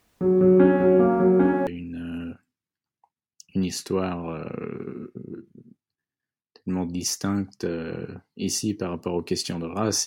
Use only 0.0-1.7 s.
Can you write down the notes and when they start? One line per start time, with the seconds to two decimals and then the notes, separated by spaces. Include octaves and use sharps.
0.21 F#3
0.41 F#3
0.60 C#4
0.80 F#3
0.99 A#3
1.20 F#3
1.39 C#4